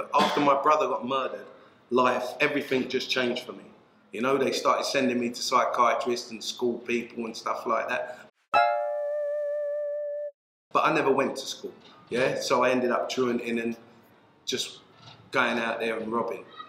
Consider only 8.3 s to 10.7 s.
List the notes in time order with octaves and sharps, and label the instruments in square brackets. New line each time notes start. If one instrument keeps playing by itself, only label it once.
[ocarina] D5 [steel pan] F5 G#5 E6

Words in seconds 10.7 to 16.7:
But I never went to school. Yeah, so I ended up truanting and just going out there and robbing